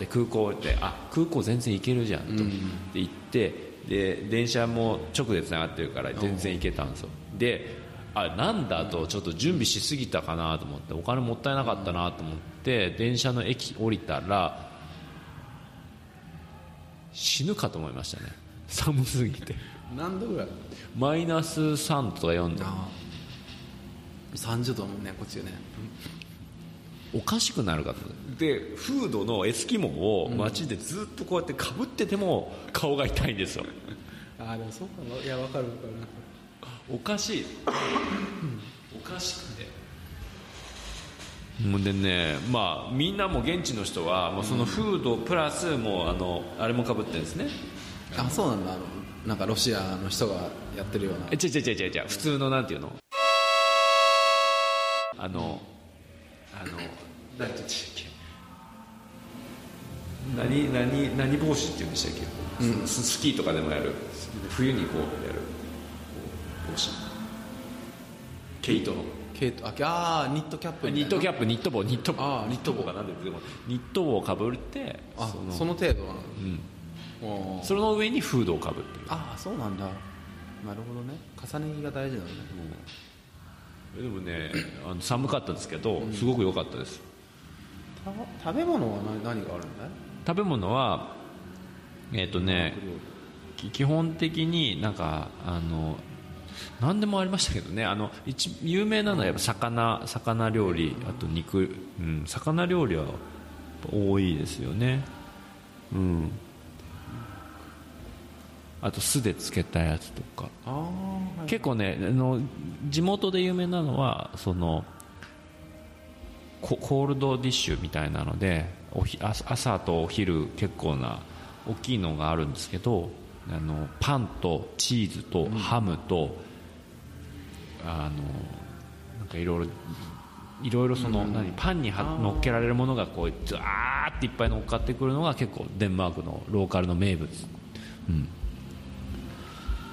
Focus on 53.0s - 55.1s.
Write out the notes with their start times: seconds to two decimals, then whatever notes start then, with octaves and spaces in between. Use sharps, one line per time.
53.15 C#5 E5